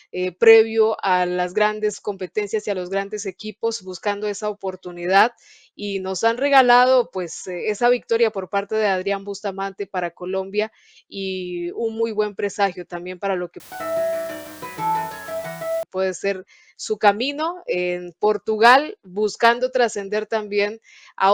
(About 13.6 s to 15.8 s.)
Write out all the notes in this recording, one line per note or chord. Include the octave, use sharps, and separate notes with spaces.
F#5
G#2 E5
F#3
G#2
G#2 D5
G#2
F#3 B4
E3 A4
F#2 B4
F#2 C#5
F#2 E5
E3 F#5
E5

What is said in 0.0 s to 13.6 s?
eh, previo a las grandes competencias y a los grandes equipos, buscando esa oportunidad. Y nos han regalado pues eh, esa victoria por parte de Adrián Bustamante para Colombia y un muy buen presagio también para lo que